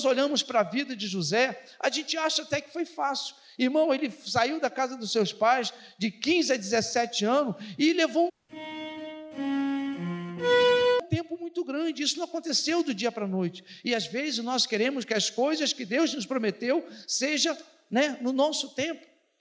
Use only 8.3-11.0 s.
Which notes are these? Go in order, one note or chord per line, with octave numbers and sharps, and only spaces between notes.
D#4
C#4
F3
B4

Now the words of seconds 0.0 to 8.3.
olhamos para a vida de José, a gente acha até que foi fácil. Irmão, ele saiu da casa dos seus pais de 15 a 17 anos e levou